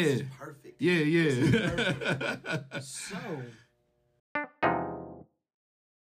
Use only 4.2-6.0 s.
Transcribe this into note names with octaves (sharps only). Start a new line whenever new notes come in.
D4
E2 C3 F3 G#3 D#4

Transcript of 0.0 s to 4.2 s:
This is perfect. Yeah, yeah. So,